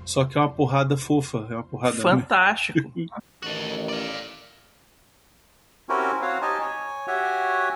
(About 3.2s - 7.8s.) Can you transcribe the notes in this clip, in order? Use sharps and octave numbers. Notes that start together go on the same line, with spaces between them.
A1 D#3 F#4 A4
D5 F5
C4 C#4 E4 F#4 G4 A#4
C4 F#4 C#5 F5 F#5
D#4 G4 D#5 G#5 A5
C#5 G#5
F#4 G4 C#5 E5 F#5 G#5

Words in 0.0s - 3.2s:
Só que é uma porrada fofa, é uma porrada Fantástico.